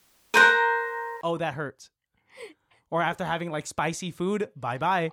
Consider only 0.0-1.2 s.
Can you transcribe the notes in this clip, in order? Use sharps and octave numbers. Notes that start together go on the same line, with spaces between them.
A#4 C5 A#5 F#6 G6 D#7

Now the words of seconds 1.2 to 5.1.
oh that hurts. Or after having like spicy food, bye bye.